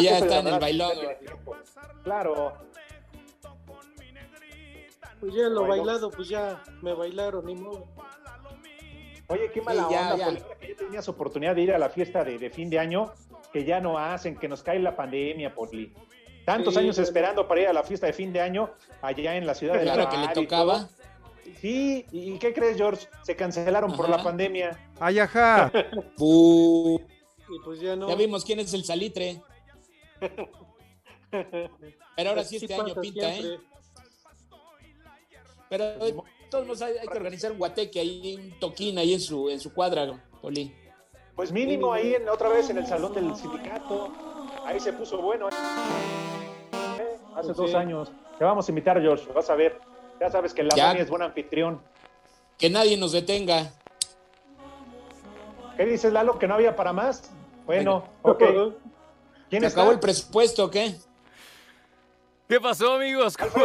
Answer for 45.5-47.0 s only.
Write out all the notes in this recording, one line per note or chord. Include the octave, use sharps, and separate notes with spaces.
D4 F4
D4 F4
A#3 D4
A3
E3 G3
G3 A#3